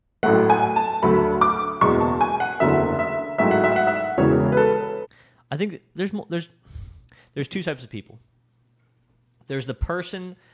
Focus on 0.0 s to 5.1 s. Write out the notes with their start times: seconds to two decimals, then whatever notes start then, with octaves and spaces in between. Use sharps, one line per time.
0.23 A1 A2 F#3 A3 F#5
0.50 G#5
0.76 A5
1.03 D2 D3 F#3 A3 B5
1.41 D6
1.81 F#1 E2 B2 G#3 C#6
2.01 A5
2.21 G#5
2.40 F#5
2.60 F#1 E2 D3 A3 E5
2.99 E5
3.38 A1 G#2 F#3 A3 E5
3.51 F#5
3.64 E5
3.76 F#5
3.87 E5
4.18 E1 E2 C#3 E3 C#5
4.52 B4
4.57 A4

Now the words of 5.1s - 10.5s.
i think there's mo- there's there's two types of people there's the person